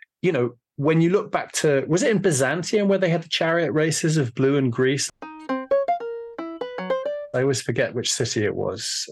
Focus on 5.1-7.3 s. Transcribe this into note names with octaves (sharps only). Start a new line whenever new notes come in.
D#4
C4
C#5
F5
A#4
E4
B4
F#3
C5
D5